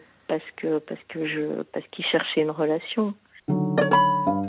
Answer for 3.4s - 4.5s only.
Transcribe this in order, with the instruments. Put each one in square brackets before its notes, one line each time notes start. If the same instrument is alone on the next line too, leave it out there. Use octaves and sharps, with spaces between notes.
[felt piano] D3 D#3 F#3
[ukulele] C#5 D5
C#5 B5
[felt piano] G2 F5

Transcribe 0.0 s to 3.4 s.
Parce que parce que je parce qu'il cherchait une relation